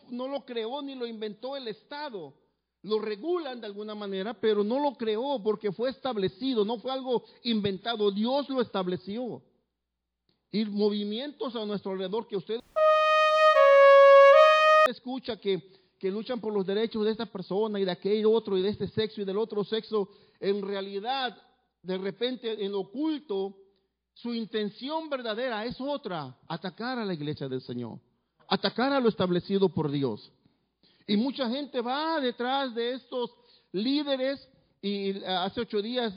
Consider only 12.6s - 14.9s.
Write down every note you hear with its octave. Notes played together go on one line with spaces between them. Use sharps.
D#5
C#5
D#5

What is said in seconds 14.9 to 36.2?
escucha que, que luchan por los derechos de esta persona y de aquel otro y de este sexo y del otro sexo, en realidad, de repente, en oculto, su intención verdadera es otra, atacar a la iglesia del Señor, atacar a lo establecido por Dios. Y mucha gente va detrás de estos líderes y eh, hace ocho días,